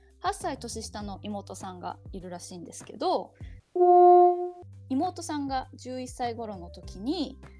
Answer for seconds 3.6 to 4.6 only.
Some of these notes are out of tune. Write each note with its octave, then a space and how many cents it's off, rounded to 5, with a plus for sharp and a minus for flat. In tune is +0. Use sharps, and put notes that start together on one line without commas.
F4 +30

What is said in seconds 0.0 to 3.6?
8歳年下の妹さんがいるらしいんですけど